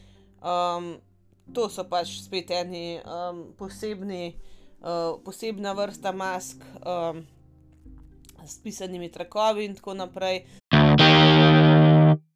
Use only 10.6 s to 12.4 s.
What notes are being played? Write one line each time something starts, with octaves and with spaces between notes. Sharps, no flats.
D2
D#3 G4